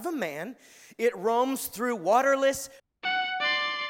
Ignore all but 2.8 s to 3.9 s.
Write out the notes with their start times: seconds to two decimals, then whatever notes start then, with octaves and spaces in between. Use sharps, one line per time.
3.03 F#5
3.40 D5 C6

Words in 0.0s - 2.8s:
of a man, it roams through waterless,